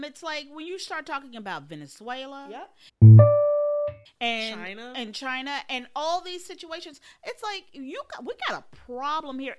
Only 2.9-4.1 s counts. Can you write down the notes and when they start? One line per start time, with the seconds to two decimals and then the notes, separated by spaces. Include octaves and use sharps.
3.02 A2
3.19 D5